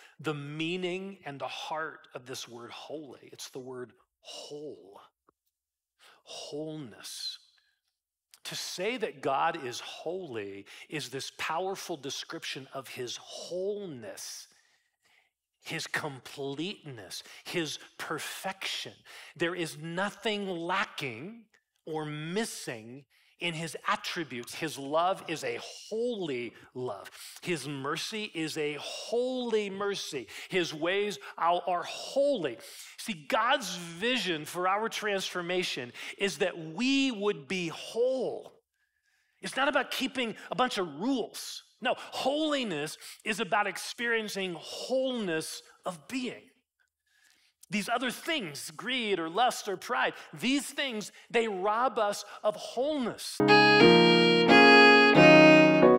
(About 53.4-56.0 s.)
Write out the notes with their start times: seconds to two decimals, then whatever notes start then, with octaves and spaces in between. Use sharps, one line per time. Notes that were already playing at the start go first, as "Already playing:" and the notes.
Already playing: C#3 G#3 D#4
53.48 G#4
53.80 F3 A#3 D#4 A#4
54.48 A#3 C#4 F4 G#4
55.15 D#3 F#3 C#4 D#4 F4
55.82 B3 F#4 C#5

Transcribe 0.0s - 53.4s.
the meaning and the heart of this word holy. It's the word whole, wholeness. To say that God is holy is this powerful description of his wholeness, his completeness, his perfection. There is nothing lacking or missing in his attributes. His love is a holy love. His mercy is a holy mercy. His ways are holy. See, God's vision for our transformation is that we would be whole. It's not about keeping a bunch of rules. No, holiness is about experiencing wholeness of being. These other things, greed or lust or pride, these things, they rob us of wholeness.